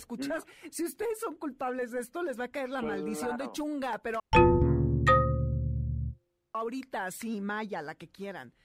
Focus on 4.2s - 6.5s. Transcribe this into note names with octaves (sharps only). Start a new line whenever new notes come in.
D1 F2 B2 F4 B4 A5
D2 A#2 C#3
C5 D#6 A#6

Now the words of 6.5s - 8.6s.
ahorita sí, maya, la que quieran.